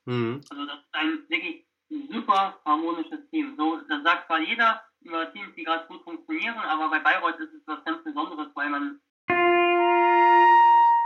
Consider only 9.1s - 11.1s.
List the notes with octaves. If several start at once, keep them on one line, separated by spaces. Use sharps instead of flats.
F4
A#5